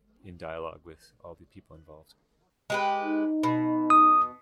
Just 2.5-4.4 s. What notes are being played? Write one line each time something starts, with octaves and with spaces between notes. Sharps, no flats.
G#3 G4 B4
D#4
B2
D#6